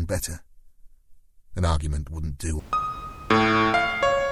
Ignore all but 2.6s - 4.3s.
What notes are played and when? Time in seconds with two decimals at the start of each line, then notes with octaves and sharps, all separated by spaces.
2.73 D#6
3.30 A2
3.74 F5
4.03 C#5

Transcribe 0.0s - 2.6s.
better. An argument wouldn't do